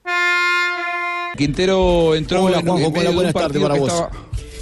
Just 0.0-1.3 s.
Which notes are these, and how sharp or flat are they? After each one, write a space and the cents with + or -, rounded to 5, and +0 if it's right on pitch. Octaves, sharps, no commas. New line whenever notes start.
F4 +15
F4 +0